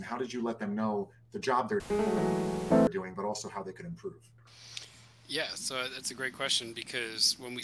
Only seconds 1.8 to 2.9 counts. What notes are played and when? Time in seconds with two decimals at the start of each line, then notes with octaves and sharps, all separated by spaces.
1.90 G#3
1.99 A3
2.07 F#3 G#3
2.17 E3 F#3
2.70 E3 A3 C4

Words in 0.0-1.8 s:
how did you let them know the job they're